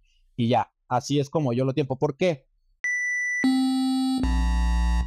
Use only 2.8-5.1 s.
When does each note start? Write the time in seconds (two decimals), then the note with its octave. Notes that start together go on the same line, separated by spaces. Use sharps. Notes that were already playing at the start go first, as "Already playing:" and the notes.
2.84 B6
3.44 C4
4.23 A#1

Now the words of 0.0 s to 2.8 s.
y ya, así es como yo lo tiempo. ¿Por qué?